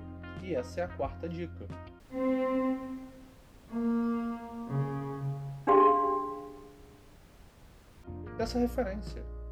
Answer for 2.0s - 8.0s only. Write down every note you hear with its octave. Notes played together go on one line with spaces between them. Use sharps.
C4
A#3
C#3
D4 G4 G#4 F5 C6